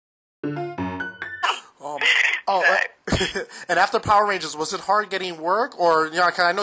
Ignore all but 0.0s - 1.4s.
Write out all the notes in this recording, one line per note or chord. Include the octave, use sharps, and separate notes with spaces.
D3
F4
F#2
F#6
A6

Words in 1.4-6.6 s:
Um, oh, and after Power Rangers, was it hard getting work, or you know, 'cause I know